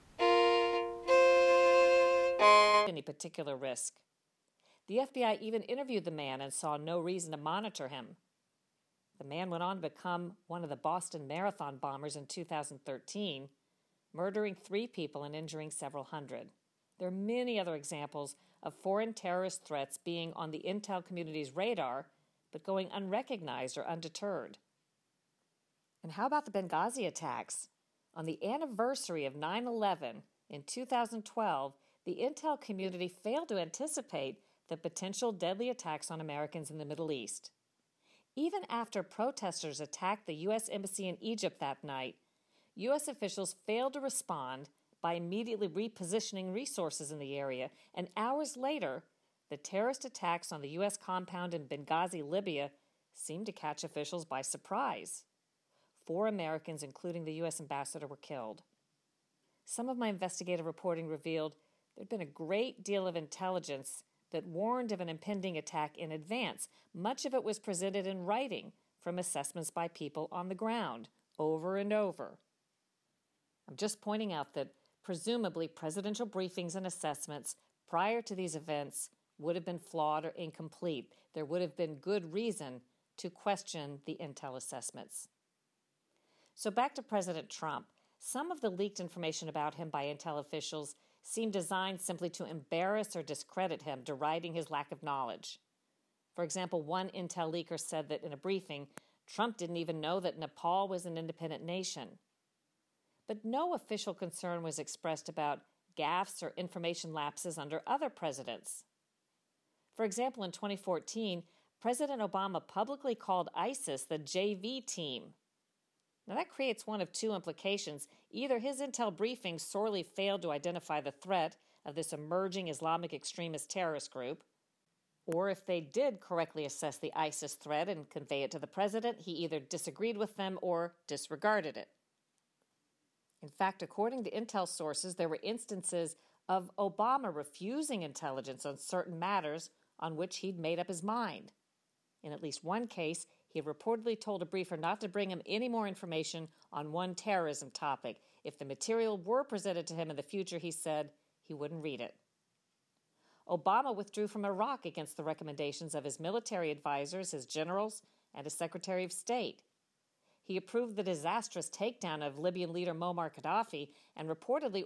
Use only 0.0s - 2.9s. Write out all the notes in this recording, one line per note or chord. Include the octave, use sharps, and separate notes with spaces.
F4 A#4
F4 C5
G#3 C6